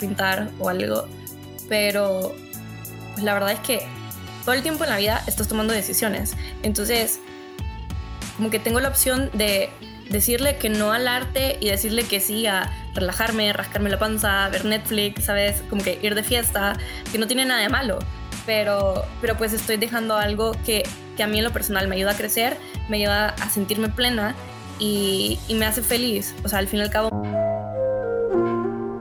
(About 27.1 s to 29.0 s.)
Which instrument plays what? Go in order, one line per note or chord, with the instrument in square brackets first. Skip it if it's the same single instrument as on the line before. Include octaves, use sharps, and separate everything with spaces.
[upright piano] G#2
[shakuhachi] E5
C5
A#4
G4
[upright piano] A#2 [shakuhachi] F4
[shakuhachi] G4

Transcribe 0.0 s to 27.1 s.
pintar o algo. Pero, pues la verdad es que todo el tiempo en la vida estás tomando decisiones. Entonces, como que tengo la opción de decirle que no al arte y decirle que sí a relajarme, rascarme la panza, ver Netflix, ¿sabes? Como que ir de fiesta, que no tiene nada de malo. Pero, pero pues estoy dejando algo que que a mí en lo personal me ayuda a crecer, me ayuda a sentirme plena y, y me hace feliz. O sea, al fin y al cabo